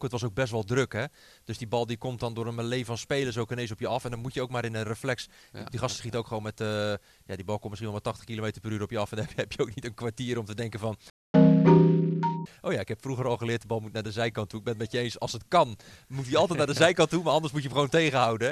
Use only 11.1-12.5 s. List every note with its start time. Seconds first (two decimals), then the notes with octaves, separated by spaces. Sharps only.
11.34 E3 G3 C4 A#4 D#5
11.65 E3 D4 F#4 G4 A#5
12.23 A#5